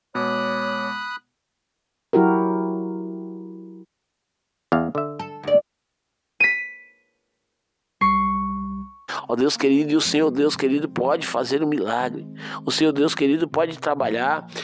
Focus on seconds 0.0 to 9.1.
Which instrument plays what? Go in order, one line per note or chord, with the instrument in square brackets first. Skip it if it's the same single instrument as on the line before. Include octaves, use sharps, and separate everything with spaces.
[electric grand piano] B2 [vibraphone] G#3 D6 [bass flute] C#5 [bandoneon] B5 D#6 F#6
[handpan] F#3 E4 F#4 G4 A#4
[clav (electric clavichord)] E2 F5
D3 E5
[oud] A4
D2 D5
[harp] B6 D#7
[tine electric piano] B1 G3 [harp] C#6 C7